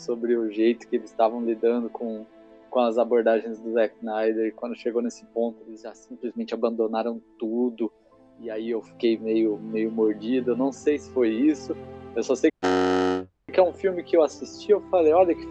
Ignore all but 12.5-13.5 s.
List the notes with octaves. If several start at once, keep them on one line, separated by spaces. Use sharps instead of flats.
F#2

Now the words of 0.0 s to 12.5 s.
sobre o jeito que eles estavam lidando com, com as abordagens do Zack Snyder. E quando chegou nesse ponto, eles já simplesmente abandonaram tudo. E aí eu fiquei meio, meio mordido. Eu não sei se foi isso. Eu só sei